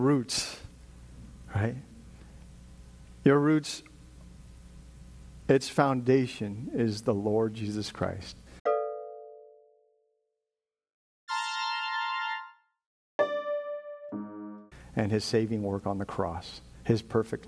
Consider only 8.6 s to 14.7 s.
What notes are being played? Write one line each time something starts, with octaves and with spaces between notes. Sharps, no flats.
A4 B4 D5 F5
A5 A#5 C6 F6 A6
D5
G#2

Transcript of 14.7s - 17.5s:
and his saving work on the cross, his perfect